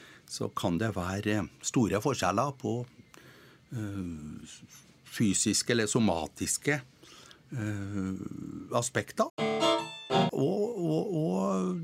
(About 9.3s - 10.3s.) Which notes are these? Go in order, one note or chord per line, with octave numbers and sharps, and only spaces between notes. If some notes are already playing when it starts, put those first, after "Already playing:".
A2 D3
D#4 E4 A4 A#4 C5 D5
A5
D#2 C3 F3 F#3 A#3